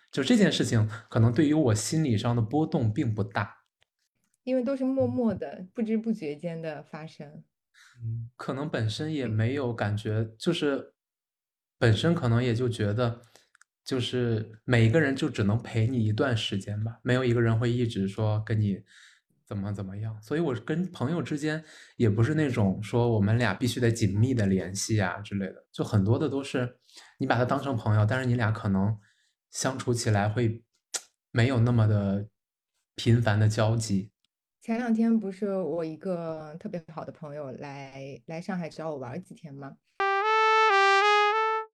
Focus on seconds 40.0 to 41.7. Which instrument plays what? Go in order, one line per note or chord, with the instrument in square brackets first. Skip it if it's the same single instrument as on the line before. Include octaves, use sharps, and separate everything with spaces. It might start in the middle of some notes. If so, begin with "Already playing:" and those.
Already playing: [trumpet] G4
A4
G4
G#4
A4